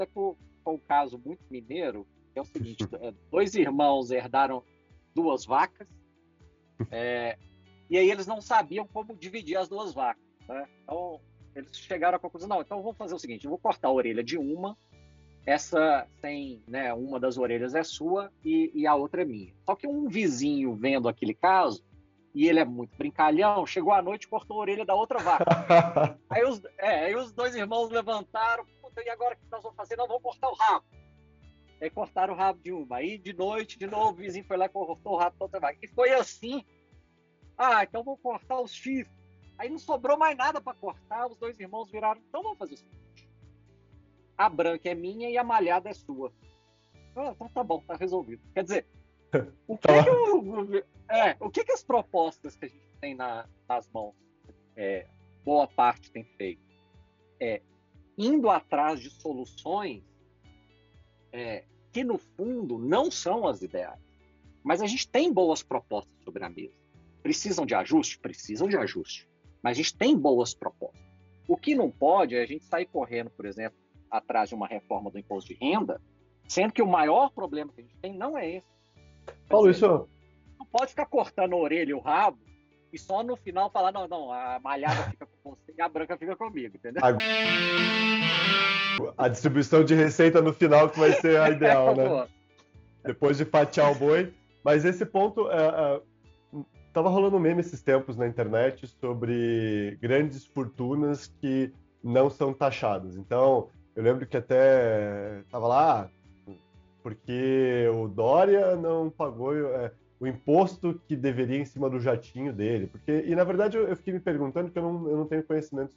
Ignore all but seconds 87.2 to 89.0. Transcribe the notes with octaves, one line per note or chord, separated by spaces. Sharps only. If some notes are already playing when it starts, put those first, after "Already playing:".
Already playing: A3
F3
A3
E3
F3
G3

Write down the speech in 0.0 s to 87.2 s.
com, com um caso muito mineiro, que é o seguinte: é, dois irmãos herdaram duas vacas. É, e aí eles não sabiam como dividir as duas vacas. Né? Então eles chegaram à conclusão: não, então vou fazer o seguinte: eu vou cortar a orelha de uma, essa tem, né, uma das orelhas é sua e, e a outra é minha. Só que um vizinho vendo aquele caso, e ele é muito brincalhão, chegou à noite e cortou a orelha da outra vaca. aí, os, é, aí os dois irmãos levantaram, e agora o que nós vamos fazer? Não, vamos cortar o rabo. Aí cortaram o rabo de uma. Aí de noite, de novo, o vizinho foi lá e cortou o rabo da outra vaca. E foi assim ah, então vou cortar os chifres. Aí não sobrou mais nada para cortar, os dois irmãos viraram, então vamos fazer o seguinte. A branca é minha e a malhada é sua. Ah, então tá bom, tá resolvido. Quer dizer, o que, tá. que, é, o que, que as propostas que a gente tem na, nas mãos, é, boa parte tem feito? É indo atrás de soluções é, que, no fundo, não são as ideais. Mas a gente tem boas propostas sobre a mesa. Precisam de ajuste? Precisam de ajuste. Mas a gente tem boas propostas. O que não pode é a gente sair correndo, por exemplo, atrás de uma reforma do imposto de renda, sendo que o maior problema que a gente tem não é esse. Paulo, isso. Não pode ficar cortando a orelha e o rabo e só no final falar, não, não, a malhada fica com você e a branca fica comigo, entendeu?